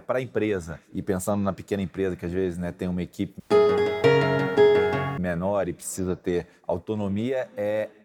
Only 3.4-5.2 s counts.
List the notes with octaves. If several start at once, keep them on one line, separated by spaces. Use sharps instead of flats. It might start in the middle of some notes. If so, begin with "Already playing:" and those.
F#2 G#4
F#2
G#4
F#2
C#3 A#4
F#2
F#2
F#2 G#4
F#2
C#3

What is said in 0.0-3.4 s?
Para a empresa, e pensando na pequena empresa que às vezes né, tem uma equipe